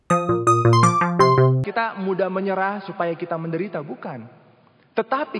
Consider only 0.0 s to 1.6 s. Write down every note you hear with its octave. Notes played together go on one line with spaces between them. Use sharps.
F3 D#6
A#2
A#2 D#6
A#2
C6
F3 D6
F3
C3 C6
C3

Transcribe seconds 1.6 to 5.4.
kita mudah menyerah supaya kita menderita, bukan. Tetapi